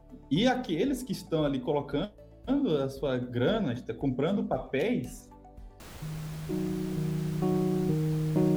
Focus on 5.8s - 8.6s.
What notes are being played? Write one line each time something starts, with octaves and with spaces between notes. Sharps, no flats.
D#3
F#3 D#4 F#4
D#3
F#3 D#4 F#4
D#3
F#3 D#4 F#4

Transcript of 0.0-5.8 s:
E aqueles que estão ali colocando a sua grana, está comprando papéis,